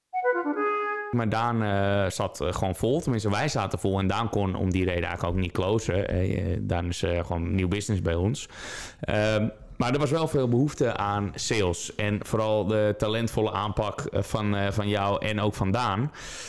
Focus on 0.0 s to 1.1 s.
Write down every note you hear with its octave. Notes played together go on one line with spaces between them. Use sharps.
F#5
B4
F4
D4
G#4